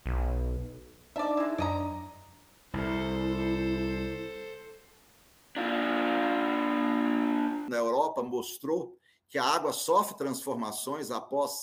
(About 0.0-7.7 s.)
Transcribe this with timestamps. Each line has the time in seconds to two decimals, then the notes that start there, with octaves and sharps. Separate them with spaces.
0.06 B1
1.16 D4 D#4 D5 E5 A5
1.37 G#3 E4
1.58 F#2 D4 D5 D#5 A#5
2.73 C2 E4 A4 C5
5.57 D4 F4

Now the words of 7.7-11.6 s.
na Europa mostrou que a água sofre transformações após